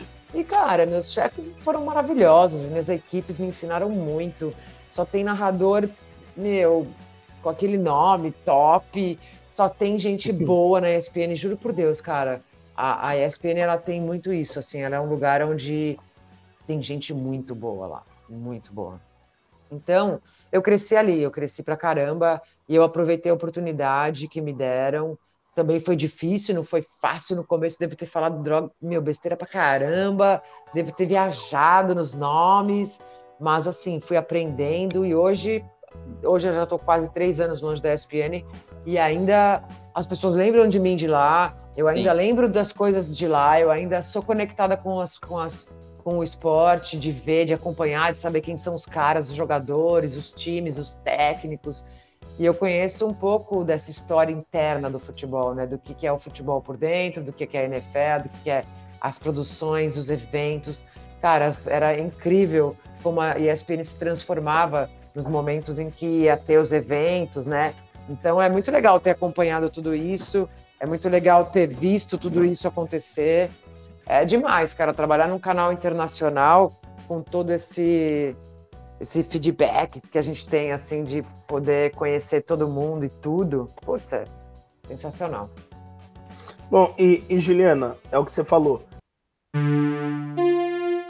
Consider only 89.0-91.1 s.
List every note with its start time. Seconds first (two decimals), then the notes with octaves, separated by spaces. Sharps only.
89.54 D3
90.37 F4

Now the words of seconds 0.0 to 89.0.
E, cara, meus chefes foram maravilhosos, minhas equipes me ensinaram muito. Só tem narrador, meu, com aquele nome top, só tem gente boa na ESPN, juro por Deus, cara. A, a ESPN, ela tem muito isso, assim, ela é um lugar onde tem gente muito boa lá, muito boa. Então, eu cresci ali, eu cresci pra caramba, e eu aproveitei a oportunidade que me deram, também foi difícil, não foi fácil no começo, devo ter falado droga, meu, besteira pra caramba, devo ter viajado nos nomes, mas assim, fui aprendendo e hoje, hoje eu já tô quase três anos longe da ESPN e ainda as pessoas lembram de mim de lá, eu ainda Sim. lembro das coisas de lá, eu ainda sou conectada com as, com as com o esporte, de ver, de acompanhar, de saber quem são os caras, os jogadores, os times, os técnicos. E eu conheço um pouco dessa história interna do futebol, né? Do que, que é o futebol por dentro, do que, que é a NFL, do que, que é as produções, os eventos. Cara, era incrível como a ESPN se transformava nos momentos em que ia ter os eventos, né? Então é muito legal ter acompanhado tudo isso, é muito legal ter visto tudo isso acontecer. É demais, cara, trabalhar num canal internacional com todo esse esse feedback que a gente tem, assim, de poder conhecer todo mundo e tudo, putz, é sensacional. Bom, e, e Juliana, é o que você falou,